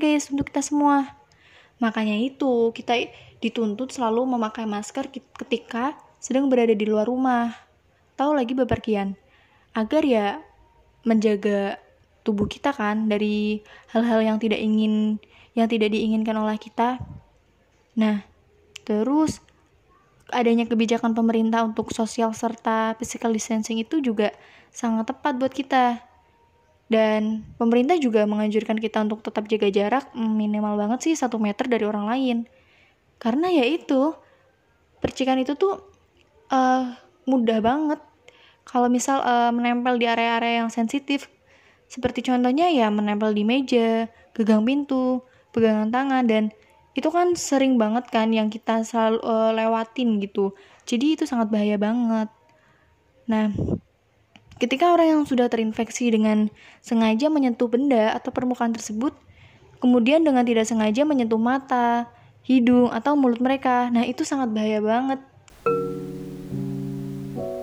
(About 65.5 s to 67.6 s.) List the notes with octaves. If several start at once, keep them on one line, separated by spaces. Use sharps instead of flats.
D3 F#3 C#4 A#4
C#3 G3 C#4
B3 F#4 C#5 E5